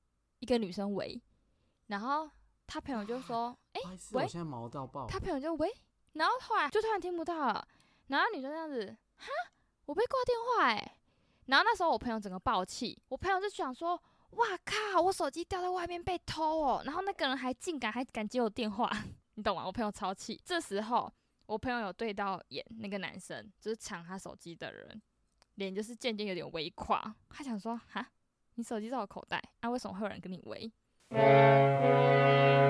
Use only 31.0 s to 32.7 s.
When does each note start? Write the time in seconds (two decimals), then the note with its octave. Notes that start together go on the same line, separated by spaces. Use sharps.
31.13 C#3 A3
31.80 C#3 B3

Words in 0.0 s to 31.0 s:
一个女生喂，然后他朋友就说哎、我现在毛到爆。他朋友就喂，然后后来就突然听不到了，然后女生这样子，哈，我被挂电话哎、然后那时候我朋友整个爆气，我朋友就想说，哇靠，我手机掉在外面被偷哦，然后那个人还竟敢还敢接我电话，你懂吗？我朋友超气。这时候我朋友有对到眼，那个男生就是抢他手机的人，脸就是渐渐有点微垮，他想说，哈，你手机在我口袋，啊，为什么会有人跟你围？